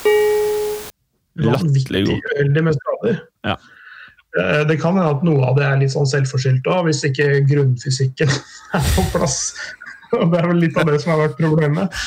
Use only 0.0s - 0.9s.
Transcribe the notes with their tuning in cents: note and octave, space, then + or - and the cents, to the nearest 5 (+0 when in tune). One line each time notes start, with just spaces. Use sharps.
G#4 +25